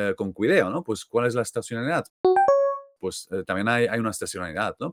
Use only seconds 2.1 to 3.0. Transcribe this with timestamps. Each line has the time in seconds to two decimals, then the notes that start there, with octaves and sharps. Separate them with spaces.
2.25 F#4
2.36 G5
2.48 C#5